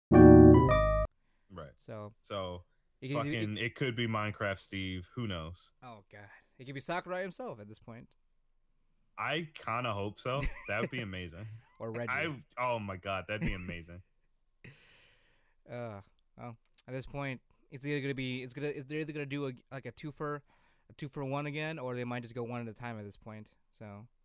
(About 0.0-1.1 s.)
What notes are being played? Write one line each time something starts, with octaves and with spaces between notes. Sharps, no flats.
E2 A#2 D#4 F#4 D5 G5
C3 C4 B5
G#1 D#5 D6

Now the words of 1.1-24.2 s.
Right. So. So. It, fucking, it, it could be Minecraft Steve. Who knows? Oh god. It could be Sakurai himself at this point. I kind of hope so. That would be amazing. or Reggie. I, oh my god, that'd be amazing. uh, well, at this point, it's either gonna be it's gonna they're either gonna do a like a two for a two for one again, or they might just go one at a time at this point. So